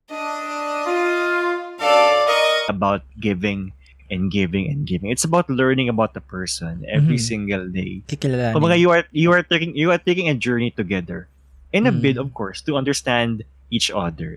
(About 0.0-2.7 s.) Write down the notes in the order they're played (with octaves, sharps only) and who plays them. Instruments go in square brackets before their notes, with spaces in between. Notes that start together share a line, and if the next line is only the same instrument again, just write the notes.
[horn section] D4 [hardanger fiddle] D#5
[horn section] F4
[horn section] F#2 D4 A4 [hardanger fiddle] D5 F5
[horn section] A#4 D#5 [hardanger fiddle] C#6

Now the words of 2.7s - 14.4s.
about giving and giving and giving. It's about learning about the person every Mhm. single day. Kikilala. Kumbaga, you are you are taking you are taking a journey together. In a Mm. bid, of course, to understand each other.